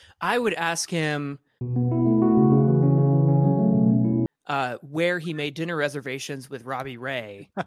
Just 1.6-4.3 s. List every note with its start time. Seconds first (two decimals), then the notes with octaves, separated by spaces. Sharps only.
1.61 B2
1.76 B3
1.92 E4
2.06 A3
2.22 F#4
2.37 C#3
2.52 C#3
2.67 E3
2.83 C#4
2.98 C#3
3.13 E3
3.28 C#4
3.44 F#3
3.59 A3
3.74 B2
3.89 B3
4.05 E4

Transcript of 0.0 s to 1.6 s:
I would ask him